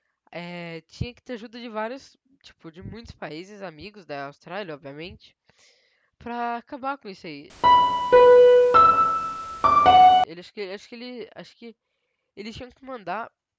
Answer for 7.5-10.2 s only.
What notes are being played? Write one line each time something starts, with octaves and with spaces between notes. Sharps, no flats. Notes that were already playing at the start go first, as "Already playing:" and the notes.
B5
B4
E6
D6
F#5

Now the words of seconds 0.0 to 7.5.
é, tinha que ter ajuda de vários, tipo, de muitos países, amigos da Austrália, obviamente, pra acabar com isso aí.